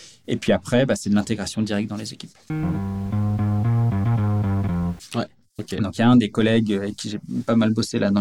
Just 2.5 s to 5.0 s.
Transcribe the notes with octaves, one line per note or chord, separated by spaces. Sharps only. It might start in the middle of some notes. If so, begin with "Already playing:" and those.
Already playing: D#3
F2
G2
G#2
G#2
A#2
G2
A#2
G#2
G2
G2
F2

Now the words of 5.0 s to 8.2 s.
Ouais. Donc il y a un des collègues avec qui j'ai pas mal bossé là dans